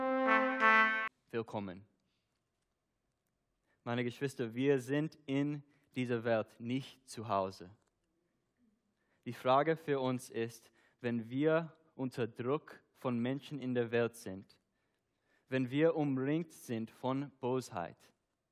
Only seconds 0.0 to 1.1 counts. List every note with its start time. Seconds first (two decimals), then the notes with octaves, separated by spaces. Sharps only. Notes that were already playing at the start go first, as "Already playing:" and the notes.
Already playing: C4
0.27 A3
0.61 A3